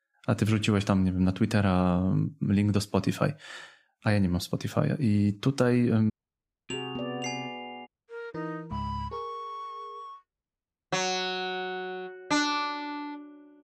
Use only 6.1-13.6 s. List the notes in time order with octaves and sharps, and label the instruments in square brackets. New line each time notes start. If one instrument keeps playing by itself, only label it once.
[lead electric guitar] C3 [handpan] F#4 G#4 [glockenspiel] F7
[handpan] B3 D5
[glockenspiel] G#5 C7 F7
[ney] A#4
[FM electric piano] E3 A#4 [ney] D#4
[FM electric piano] C#2 G#2 [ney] B5
[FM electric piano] G#4 A#4 [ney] C#6
[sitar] F#3
D4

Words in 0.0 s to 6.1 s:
A ty wrzuciłeś tam, nie wiem, na Twittera link do Spotify. A ja nie mam Spotify'a. I tutaj